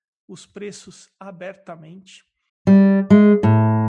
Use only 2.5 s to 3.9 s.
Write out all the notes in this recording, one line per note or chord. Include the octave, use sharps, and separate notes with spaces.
G3
G#3
A2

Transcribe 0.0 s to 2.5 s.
os preços abertamente.